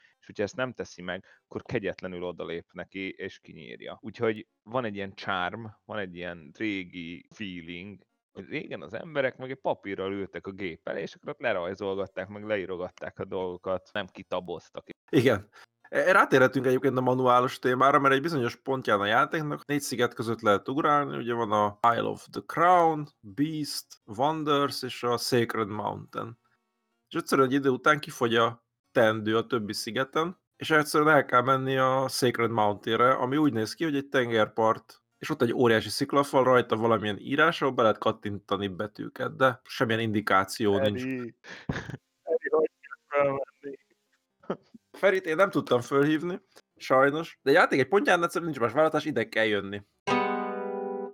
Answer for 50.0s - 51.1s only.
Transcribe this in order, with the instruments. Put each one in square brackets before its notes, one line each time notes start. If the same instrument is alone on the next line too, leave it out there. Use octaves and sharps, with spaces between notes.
[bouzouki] G3 G#3 B3 F#5